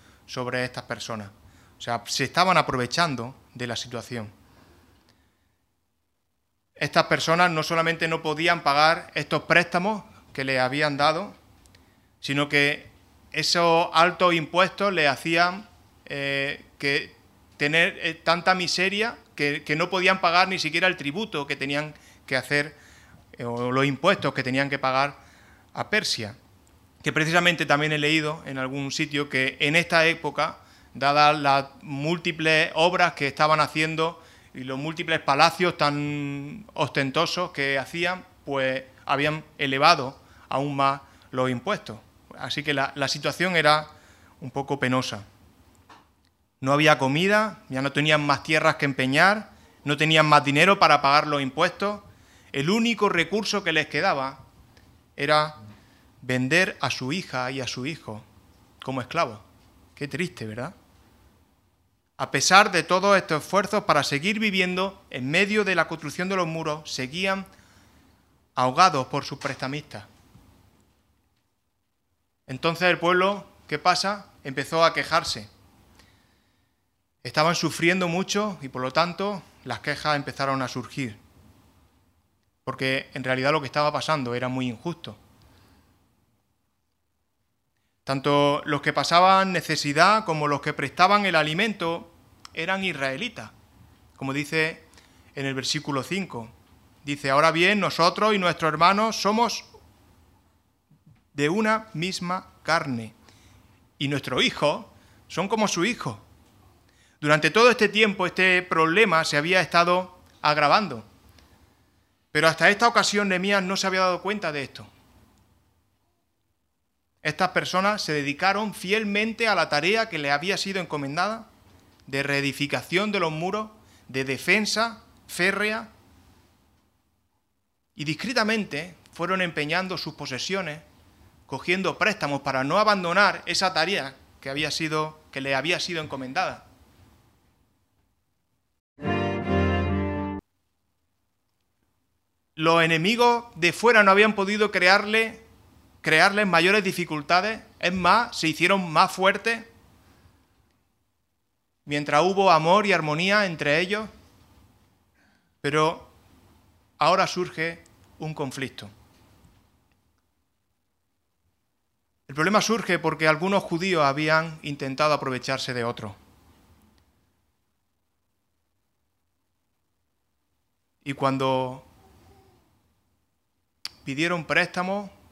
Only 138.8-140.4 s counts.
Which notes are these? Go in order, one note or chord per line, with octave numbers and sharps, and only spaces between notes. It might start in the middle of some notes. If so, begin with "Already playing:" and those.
G2 D3 G3 A#3 F4
F2 D#3 G3 C4 F4
D3 G3 D4